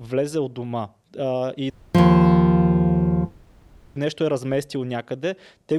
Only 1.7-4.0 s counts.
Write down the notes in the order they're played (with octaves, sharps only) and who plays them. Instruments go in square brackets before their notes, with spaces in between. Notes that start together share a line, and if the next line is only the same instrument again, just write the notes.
[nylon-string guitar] D#2 F3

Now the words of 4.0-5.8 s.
нещо е разместил някъде, те